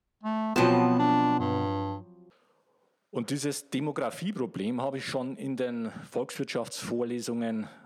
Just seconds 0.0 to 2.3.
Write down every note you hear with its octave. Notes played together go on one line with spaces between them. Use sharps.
A3
B2 F3 F#3 B3 C4 A5
D4
G2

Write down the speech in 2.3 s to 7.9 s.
Und dieses Demografieproblem habe ich schon in den Volkswirtschaftsvorlesungen